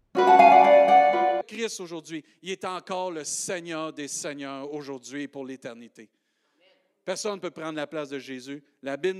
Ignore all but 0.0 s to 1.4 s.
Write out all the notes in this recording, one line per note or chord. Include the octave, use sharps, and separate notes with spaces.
C#4 F#4 B4
F#5 A5
F5 G#5
D5 F#5
D5 F#5
D5 F#5
F4 B4